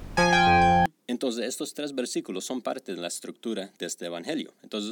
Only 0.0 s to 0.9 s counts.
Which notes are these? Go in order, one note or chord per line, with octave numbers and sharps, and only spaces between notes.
F3 G#5
G5
F2
G5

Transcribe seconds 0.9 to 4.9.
Entonces, estos tres versículos son parte de la estructura de este Evangelio. Entonces,